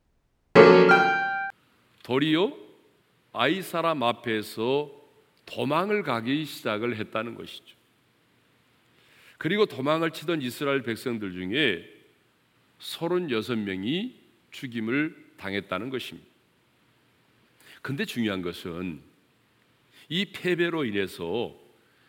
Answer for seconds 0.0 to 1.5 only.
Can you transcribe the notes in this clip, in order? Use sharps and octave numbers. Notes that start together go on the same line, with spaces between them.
D3 F3 F#3 A#3 C#4
G5 F6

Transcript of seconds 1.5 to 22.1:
도리어 아이 사람 앞에서 도망을 가기 시작을 했다는 것이죠. 그리고 도망을 치던 이스라엘 백성들 중에 36명이 죽임을 당했다는 것입니다. 근데 중요한 것은 이 패배로 인해서